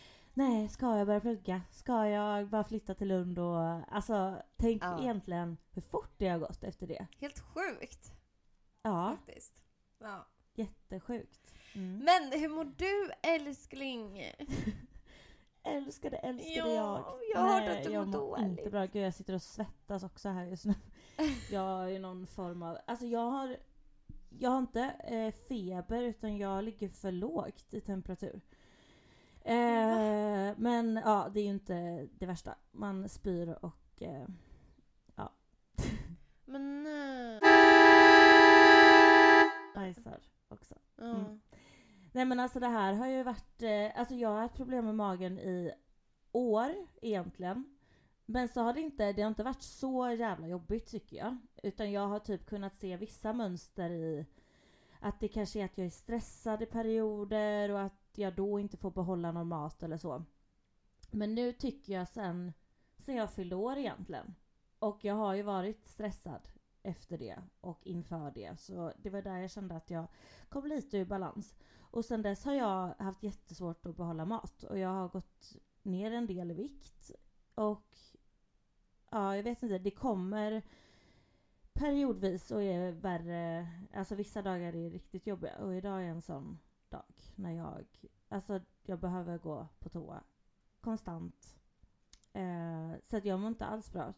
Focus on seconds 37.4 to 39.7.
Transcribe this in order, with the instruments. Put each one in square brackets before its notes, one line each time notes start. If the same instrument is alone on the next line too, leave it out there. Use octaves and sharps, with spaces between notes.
[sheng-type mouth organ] E4 G4 G#4 A5 B5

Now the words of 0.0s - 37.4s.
Nej, ska jag börja plugga? Ska jag bara flytta till Lund och... Alltså, tänk Ja. egentligen hur fort det har gått efter det. Helt sjukt Ja, faktiskt. Ja. jättesjukt. Mm. Men hur mår du älskling? Älskade, älskade Ja, jag. jag har hört att du mår dåligt. inte bra. Gud, jag sitter och svettas också här just nu. Jag ju någon form av... Alltså jag har... Jag har inte eh, feber utan jag ligger för lågt i temperatur. Eh, men ja, det är ju inte det värsta. Man spyr och eh, Men nej.